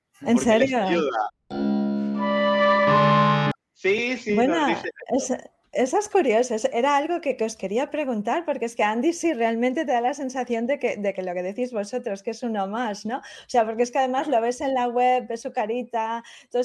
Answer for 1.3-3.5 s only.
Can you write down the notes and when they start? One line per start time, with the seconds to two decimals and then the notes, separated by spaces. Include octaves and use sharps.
1.51 C#2
2.19 D5 B5
2.87 D3 G#3 C6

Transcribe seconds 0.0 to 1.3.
¿En serio?